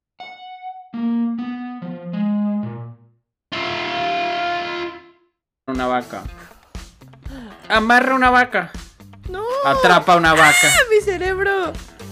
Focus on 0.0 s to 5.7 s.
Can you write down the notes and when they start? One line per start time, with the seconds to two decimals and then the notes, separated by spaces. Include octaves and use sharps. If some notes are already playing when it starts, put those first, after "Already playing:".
0.20 F#5
0.94 A#3
1.39 B3
1.82 F3
2.13 G#3
2.63 A#2
3.52 F4 E5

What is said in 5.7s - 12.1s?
una vaca. Amarra una vaca. No. Atrapa una vaca. ¡Ah, mi cerebro!